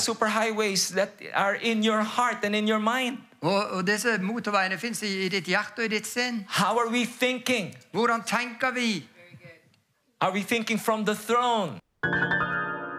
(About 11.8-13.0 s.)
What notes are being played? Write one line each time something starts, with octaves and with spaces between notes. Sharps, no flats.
C#3 F3 A#3 D4 F#6 G#6
G6 A6
F#6 G#6
G6 A6
D#6 F6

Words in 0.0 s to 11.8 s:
super highways that are in your heart and in your mind? Og, og disse motorveiene fins i, i ditt hjerte og i ditt sinn. How are we thinking? Hvordan tenker vi? Are we thinking from the throne?